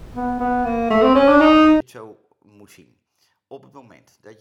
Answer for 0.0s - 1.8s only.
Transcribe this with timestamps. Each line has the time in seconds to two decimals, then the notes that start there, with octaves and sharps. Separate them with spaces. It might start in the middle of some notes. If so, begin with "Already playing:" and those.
0.15 B3
0.40 B3
0.65 A#3
0.90 A3
1.02 C4
1.15 C#4
1.28 D4
1.40 D#4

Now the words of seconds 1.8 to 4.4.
het zo moet zien. Op het moment dat